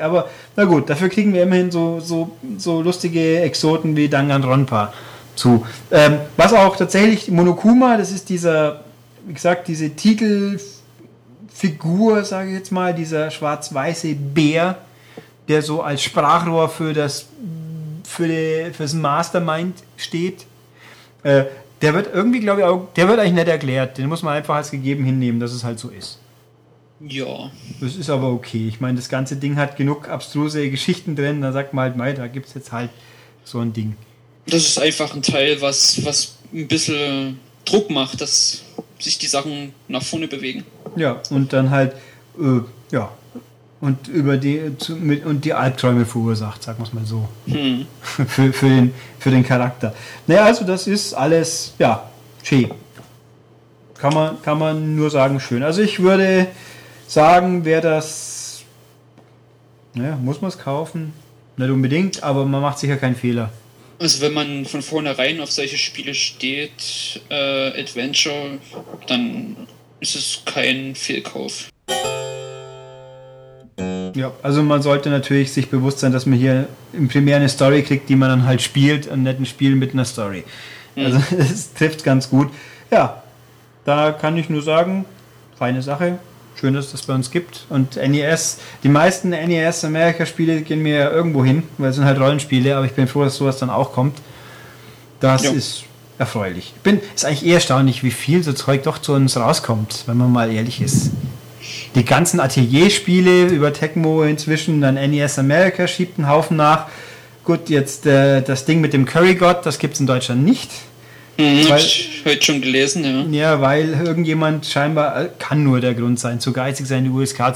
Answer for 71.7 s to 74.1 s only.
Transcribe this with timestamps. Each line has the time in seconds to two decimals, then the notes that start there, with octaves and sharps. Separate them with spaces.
71.88 F#4 G4 C5 D#5 F#5 G5
72.04 C3 A4 D#6
73.78 F#2